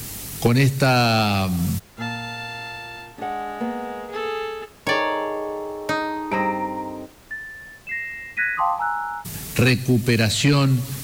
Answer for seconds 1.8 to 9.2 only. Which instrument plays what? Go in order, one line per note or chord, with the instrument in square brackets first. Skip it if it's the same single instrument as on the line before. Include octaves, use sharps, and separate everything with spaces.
[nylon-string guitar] A#2 [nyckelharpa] F5 A5
[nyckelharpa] G#3 [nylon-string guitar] D4 F#5
[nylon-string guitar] A#3 B3
[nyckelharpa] G#4 A4
[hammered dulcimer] D#3 G#4 A4 [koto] C#5 D5
[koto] D#4
[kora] G2 C4 D#5 [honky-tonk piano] A#5 D7
[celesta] A6
A#6 C7 E7
F#6 G#6 A#6 B6 D#7
F5 G5 A5 C6 D6 D#6
G#5 A#5 E6 F#6